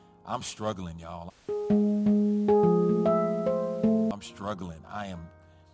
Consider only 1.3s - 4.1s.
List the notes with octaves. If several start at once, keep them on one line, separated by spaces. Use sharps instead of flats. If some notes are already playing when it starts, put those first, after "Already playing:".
G#4
G#3
G#3
G#4
F3
A3
E5
C5
A3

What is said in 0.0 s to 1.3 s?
I'm struggling, y'all.